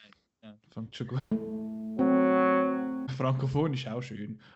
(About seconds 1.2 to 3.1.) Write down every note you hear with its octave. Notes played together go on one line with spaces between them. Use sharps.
A3
F#3 C4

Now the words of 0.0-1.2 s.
Ja. Fängt schon gut.